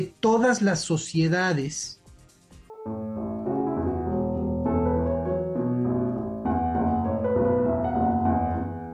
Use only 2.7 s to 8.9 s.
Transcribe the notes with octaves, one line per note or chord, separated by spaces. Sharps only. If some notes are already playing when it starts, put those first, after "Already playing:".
Already playing: A4
A2
A1
C#3 F#4
E4
E2
F#4
E1
E1
E2 A4
B4
E3
C#5
F#3 C#5
B2
A1
A1
E2 F#5
F#1 F#5
A2 C#5
B4
B1
B4
E2 E5
F#5
F#1
F#5
E2 F#5
E2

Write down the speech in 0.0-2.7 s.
todas las sociedades